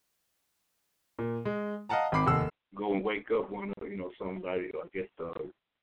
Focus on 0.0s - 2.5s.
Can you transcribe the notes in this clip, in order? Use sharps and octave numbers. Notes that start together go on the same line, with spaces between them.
A#2
G#3
D#5 F5 F#5 A5 A#5
G#1 C4 B5 D6 C7
F1 D#2 F#5 E6